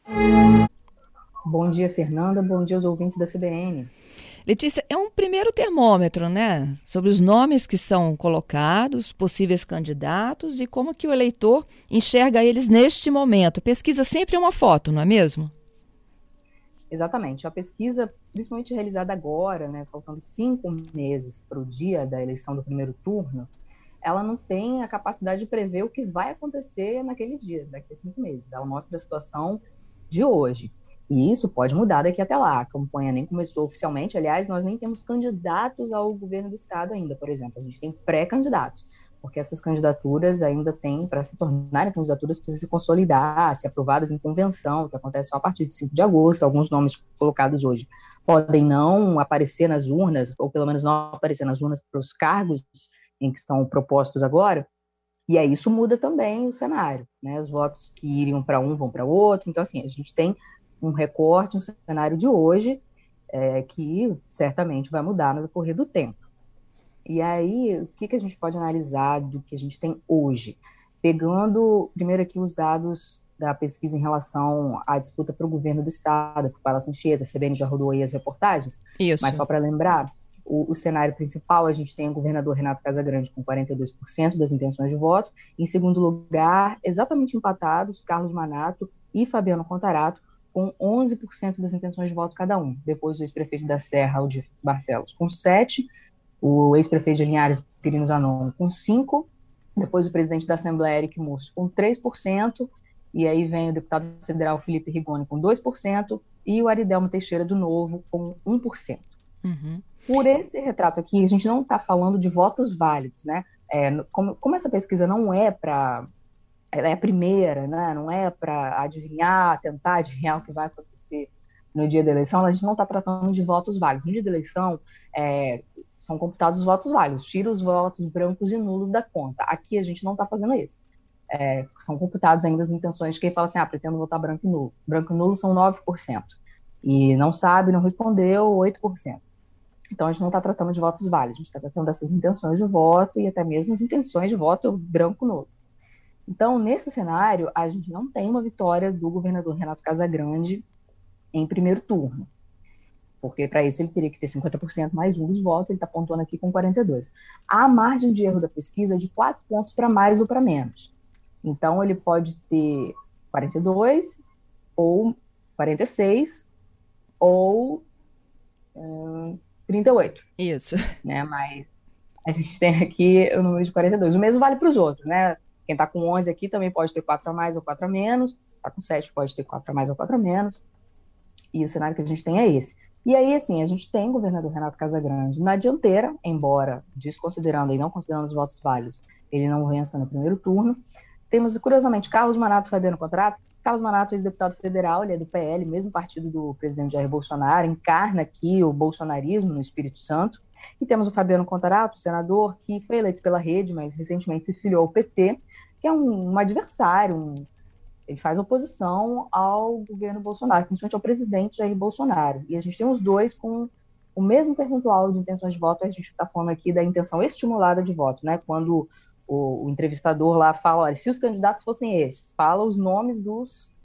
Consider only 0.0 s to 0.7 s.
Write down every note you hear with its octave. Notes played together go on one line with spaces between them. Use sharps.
A1 A2 E3 A3 G#4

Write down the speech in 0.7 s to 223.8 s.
Bom dia, Fernanda. Bom dia aos ouvintes da CBN. Letícia, é um primeiro termômetro, né? Sobre os nomes que são colocados, possíveis candidatos e como que o eleitor enxerga eles neste momento. Pesquisa sempre é uma foto, não é mesmo? Exatamente. A pesquisa, principalmente realizada agora, né, faltando cinco meses para o dia da eleição do primeiro turno, ela não tem a capacidade de prever o que vai acontecer naquele dia, daqui a cinco meses. Ela mostra a situação de hoje. E isso pode mudar daqui até lá. A campanha nem começou oficialmente. Aliás, nós nem temos candidatos ao governo do estado ainda, por exemplo. A gente tem pré-candidatos, porque essas candidaturas ainda têm, para se tornarem candidaturas, precisam se consolidar, ser aprovadas em convenção, que acontece só a partir de 5 de agosto. Alguns nomes colocados hoje podem não aparecer nas urnas, ou pelo menos não aparecer nas urnas para os cargos em que estão propostos agora. E aí isso muda também o cenário, né? Os votos que iriam para um vão para outro. Então, assim, a gente tem um recorte, um cenário de hoje, é, que certamente vai mudar no decorrer do tempo. E aí, o que, que a gente pode analisar do que a gente tem hoje? Pegando primeiro aqui os dados da pesquisa em relação à disputa para o governo do Estado, que o Palácio Anchieta, a CBN já rodou aí as reportagens, Isso. mas só para lembrar, o, o, cenário principal, a gente tem o governador Renato Casagrande com 42% das intenções de voto, em segundo lugar, exatamente empatados, Carlos Manato e Fabiano Contarato, com 11% das intenções de voto cada um. Depois o ex-prefeito da Serra, Aldir Barcelos, com 7%, o ex-prefeito de Linhares, Quirino Zanon, com 5%, depois o presidente da Assembleia, Eric Múcio, com 3%, e aí vem o deputado federal Felipe Rigoni, com 2%, e o Aridelmo Teixeira, do Novo, com 1%. Uhum. Por esse retrato aqui, a gente não está falando de votos válidos, né? É, como, como essa pesquisa não é para ela é a primeira, né? não é para adivinhar, tentar adivinhar o que vai acontecer no dia da eleição, a gente não está tratando de votos válidos. No dia da eleição, é, são computados os votos válidos, tira os votos brancos e nulos da conta. Aqui a gente não está fazendo isso. É, são computados ainda as intenções de quem fala assim, ah, pretendo votar branco e nulo. Branco e nulo são 9%. E não sabe, não respondeu, 8%. Então a gente não está tratando de votos válidos, a gente está tratando dessas intenções de voto e até mesmo as intenções de voto branco nulo. Então, nesse cenário, a gente não tem uma vitória do governador Renato Casagrande em primeiro turno. Porque para isso ele teria que ter 50% mais um dos votos, ele está pontuando aqui com 42. A margem de erro da pesquisa é de 4 pontos para mais ou para menos. Então, ele pode ter 42, ou 46, ou hum, 38. Isso. Né, mas a gente tem aqui o número de 42. O mesmo vale para os outros, né? Quem está com 11 aqui também pode ter 4 a mais ou 4 a menos. Está com 7 pode ter 4 a mais ou 4 a menos. E o cenário que a gente tem é esse. E aí, assim, a gente tem o governador Renato Casagrande na dianteira, embora, desconsiderando e não considerando os votos válidos, ele não vença no primeiro turno. Temos, curiosamente, Carlos Manato Fabiano Contrato. Carlos Manato, ex-deputado federal, ele é do PL, mesmo partido do presidente Jair Bolsonaro, encarna aqui o bolsonarismo no Espírito Santo. E temos o Fabiano Contarato, senador, que foi eleito pela rede, mas recentemente se filiou ao PT, que é um, um adversário, um, ele faz oposição ao governo Bolsonaro, principalmente ao presidente Jair Bolsonaro. E a gente tem os dois com o mesmo percentual de intenções de voto, a gente está falando aqui da intenção estimulada de voto, né? Quando o, o entrevistador lá fala, olha, se os candidatos fossem estes, fala os nomes dos,